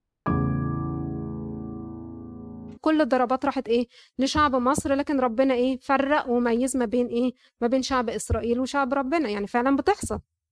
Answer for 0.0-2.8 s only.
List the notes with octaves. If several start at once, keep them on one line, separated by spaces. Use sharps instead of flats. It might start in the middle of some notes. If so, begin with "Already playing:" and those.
A1 E2 C#3 D6 G#6